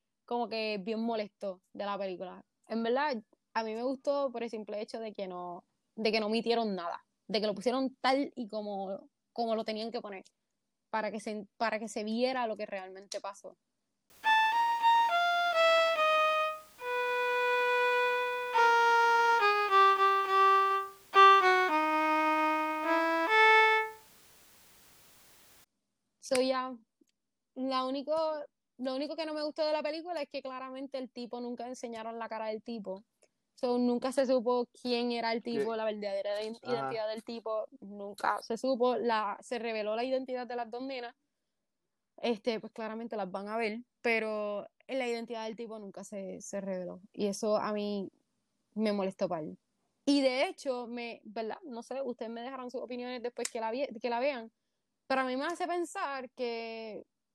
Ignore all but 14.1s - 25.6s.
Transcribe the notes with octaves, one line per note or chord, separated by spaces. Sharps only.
A5
A#5
A#5
F5
E5
D#5
B4
A#4
G#4
G4
G4
G4
G4
F#4
D#4
E4
A4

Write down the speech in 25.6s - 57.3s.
So ya, la único, lo único que no me gustó de la película es que claramente el tipo nunca enseñaron la cara del tipo. So, nunca se supo quién era el tipo, ¿Qué? la verdadera Ajá. identidad del tipo, nunca se supo, la, se reveló la identidad de las dos nenas, este, pues claramente las van a ver, pero la identidad del tipo nunca se, se reveló, y eso a mí me molestó para él. Y de hecho, me, ¿verdad? No sé, ustedes me dejarán sus opiniones después que la, que la vean, pero a mí me hace pensar que